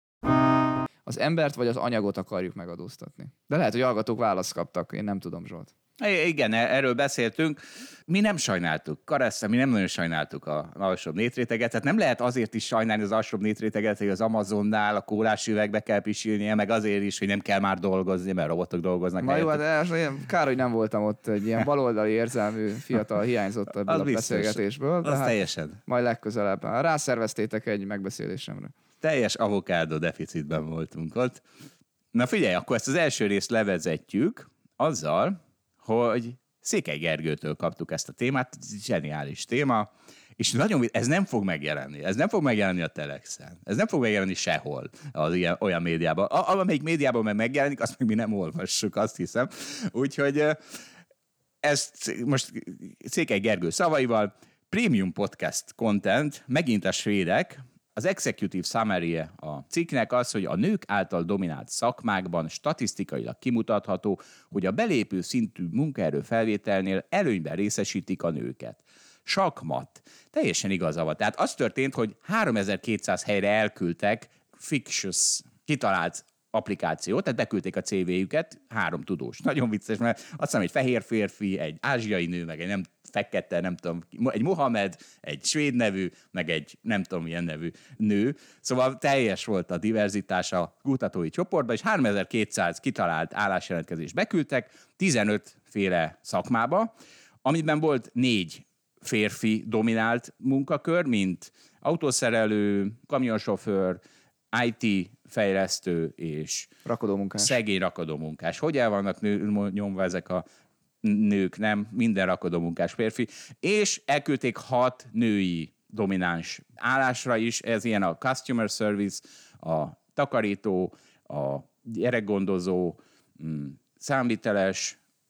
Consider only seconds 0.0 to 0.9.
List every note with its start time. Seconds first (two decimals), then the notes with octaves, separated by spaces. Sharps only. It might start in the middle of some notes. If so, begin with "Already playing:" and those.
0.24 C3 D#4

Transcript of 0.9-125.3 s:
az embert vagy az anyagot akarjuk megadóztatni. De lehet, hogy hallgatók választ kaptak, én nem tudom, Zsolt. Igen, e- erről beszéltünk. Mi nem sajnáltuk, Karessa, mi nem nagyon sajnáltuk a alsóbb nétréteget, tehát nem lehet azért is sajnálni az alsóbb nétréteget, hogy az Amazonnál a kólás üvegbe kell pisilnie, meg azért is, hogy nem kell már dolgozni, mert robotok dolgoznak. Na jó, de hát kár, hogy nem voltam ott egy ilyen baloldali érzelmű fiatal hiányzott ebből a beszélgetésből. De az hát teljesen. Majd legközelebb. Rászerveztétek egy megbeszélésemre. Teljes avokádó deficitben voltunk ott. Na figyelj, akkor ezt az első részt levezetjük azzal, hogy Székely Gergőtől kaptuk ezt a témát, zseniális téma, és nagyon, ez nem fog megjelenni, ez nem fog megjelenni a Telexen, ez nem fog megjelenni sehol az ilyen, olyan médiában. A, amelyik médiában meg megjelenik, azt még mi nem olvassuk, azt hiszem. Úgyhogy ezt most Székely Gergő szavaival, Premium Podcast Content, megint a svédek, az executive summary a cikknek az, hogy a nők által dominált szakmákban statisztikailag kimutatható, hogy a belépő szintű munkaerő felvételnél előnyben részesítik a nőket. Sakmat. Teljesen igaza van. Tehát az történt, hogy 3200 helyre elküldtek fictitious, kitalált applikációt, tehát beküldték a CV-jüket, három tudós. Nagyon vicces, mert azt hiszem, egy fehér férfi, egy ázsiai nő, meg egy nem fekete, nem tudom, egy Mohamed, egy svéd nevű, meg egy nem tudom milyen nevű nő. Szóval teljes volt a diverzitás a kutatói csoportban, és 3200 kitalált állásjelentkezést beküldtek, 15 féle szakmába, amiben volt négy férfi dominált munkakör, mint autószerelő, kamionsofőr, IT fejlesztő és rakodómunkás. szegény rakodómunkás. Hogy el vannak nyomva ezek a nők, nem, minden rakodómunkás férfi, és elküldték hat női domináns állásra is, ez ilyen a customer service, a takarító, a gyerekgondozó, mm, számviteles,